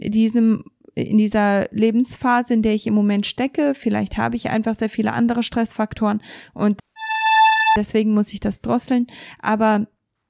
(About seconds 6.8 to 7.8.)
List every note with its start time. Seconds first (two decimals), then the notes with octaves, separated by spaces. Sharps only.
6.96 A5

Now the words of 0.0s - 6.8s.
diesem in dieser Lebensphase, in der ich im Moment stecke. Vielleicht habe ich einfach sehr viele andere Stressfaktoren und